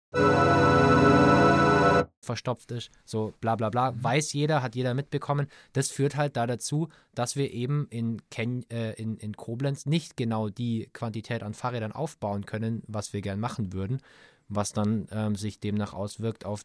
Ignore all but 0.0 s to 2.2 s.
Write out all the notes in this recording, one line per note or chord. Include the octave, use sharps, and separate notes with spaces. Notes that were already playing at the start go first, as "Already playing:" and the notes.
E2 G2 C#3 B4 E6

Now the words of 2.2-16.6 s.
verstopft ist, so bla bla bla. Weiß jeder, hat jeder mitbekommen. Das führt halt da dazu, dass wir eben in, Ken äh, in, in Koblenz nicht genau die Quantität an Fahrrädern aufbauen können, was wir gern machen würden, was dann ähm, sich demnach auswirkt auf